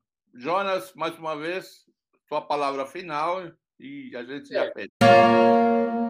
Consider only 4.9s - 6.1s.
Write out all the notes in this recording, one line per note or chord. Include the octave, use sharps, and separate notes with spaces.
A#3 F4 C#5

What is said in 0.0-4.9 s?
Jonas, mais uma vez, sua palavra final e a gente já pede.